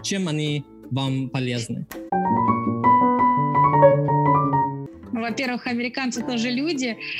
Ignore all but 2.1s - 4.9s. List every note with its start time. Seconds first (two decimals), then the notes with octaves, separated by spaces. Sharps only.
2.12 F#3 G5
2.25 A#5
2.30 A#2
2.36 B5
2.48 A#2 C#6
2.67 A#2
2.83 B3 B5
3.01 B3
3.19 B3 B5
3.37 D3
3.55 D3 B5
3.64 C#6
3.72 D3 A#5
3.82 C#5
3.91 D3
4.08 D3 A#5
4.26 C#4 B5
4.35 D6
4.44 C#3
4.53 A#5
4.62 C#3